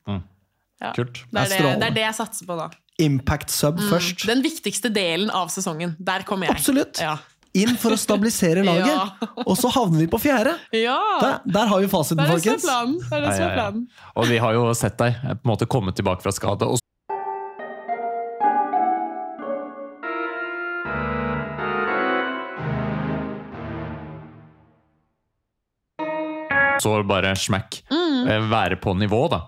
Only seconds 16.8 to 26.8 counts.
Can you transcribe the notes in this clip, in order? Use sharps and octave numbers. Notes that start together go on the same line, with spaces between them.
G4 A5
D#5
A#4 F5
D4 G4 G5 G#5
E4 F#5
D4 C#5
E4 F4 A#4
F4
D2 G#3 A#3 B4 E5
G#3 D#4 F#4 A4 A#4 F5
C4 E4 F#4 B4 C#5 F#5
D#2 C3 D#3 G#3
D#2 A2
D#4
C#4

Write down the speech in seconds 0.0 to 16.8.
Mm. Ja. Kult. Det er det, det er det jeg satser på da. Impact sub først. Den viktigste delen av sesongen. Der kommer jeg. Absolutt. Ja. Inn for å stabilisere laget. Ja. Og så havner vi på fjerde. ja. Der, der har vi fasiten, Det er folkens. Det er det Ja, som ja, er ja. planen. Og vi har jo sett deg eh, på en måte komme tilbake fra skade, og